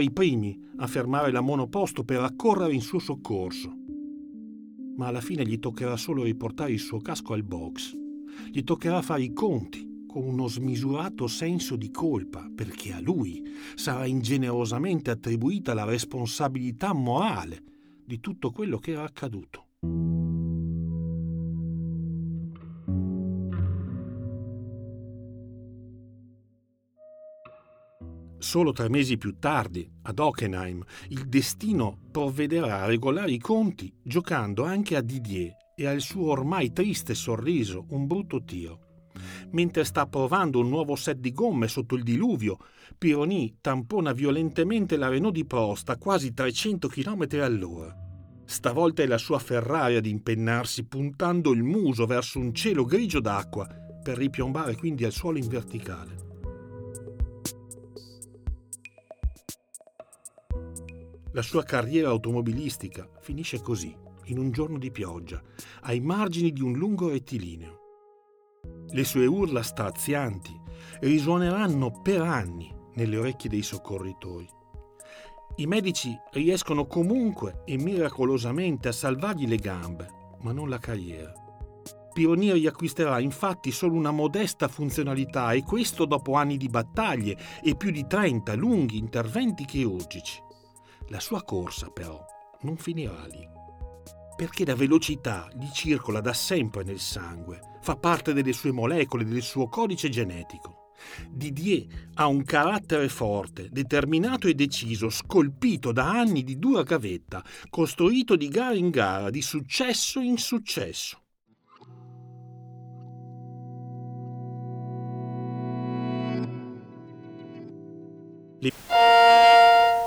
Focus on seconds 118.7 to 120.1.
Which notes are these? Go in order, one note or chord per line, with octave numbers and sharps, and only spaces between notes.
A#4 F5